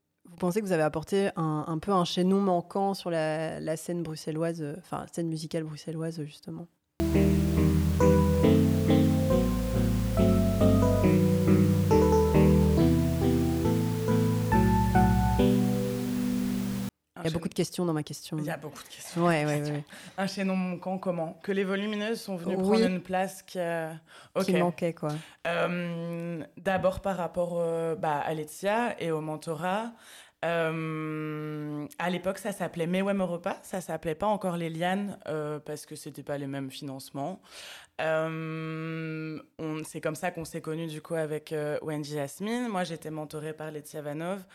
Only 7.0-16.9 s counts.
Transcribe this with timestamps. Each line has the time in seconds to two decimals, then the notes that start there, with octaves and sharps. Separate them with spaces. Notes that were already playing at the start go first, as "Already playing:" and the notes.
Already playing: D#2 D#3 G3 E4
7.13 D#2 D#3 G3
7.57 E2 D#3 G3
8.00 E2 D#3 G3 B4
8.43 F#2 D#3 A3 C4
8.86 F#2 D#3 A3 C4
9.30 A1 A2 F#3 B3 C5
9.73 A1 A2 F#3 B3
10.17 G1 G2 F#3 A3 C4 E5
10.60 G1 G2 F#3 A3 C4 D#5
10.82 B4
11.04 G2 D#3 F#3
11.47 G2 D#3 F#3
11.91 D#2 D#3 G3 A4
12.02 B4
12.12 A4
12.34 D#2 D#3 G3
12.77 E2 C3 E3 B3 E4
13.21 E2 C3 E3 B3 G4
13.65 A2 E3 B3 A4
14.08 A2 E3 B3 B4
14.51 B1 A2 F#3 A5
14.95 B1 A2 F#3 F#5
15.39 B2 G3 B3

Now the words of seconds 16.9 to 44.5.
Il y a beaucoup de questions dans ma question. Il y a beaucoup de questions. Ouais, ouais, ouais. Un chaînon manquant, comment Que les volumineuses sont venues prendre une place qui, qui manquait, quoi. Euh, d'abord par rapport euh, bah, à Laetitia et au mentorat. Euh, à l'époque, ça s'appelait Mewem Europa, ça s'appelait pas encore les Lianes euh, parce que c'était pas les mêmes financements. Euh, c'est comme ça qu'on s'est connus du coup avec euh, Wendy Jasmine. Moi, j'étais mentorée par Letia Vanov